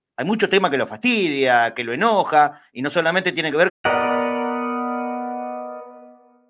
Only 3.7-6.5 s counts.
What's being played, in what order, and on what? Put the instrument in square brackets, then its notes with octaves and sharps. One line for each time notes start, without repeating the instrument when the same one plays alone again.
[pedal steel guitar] B3 A#4 D5 D#5 F#5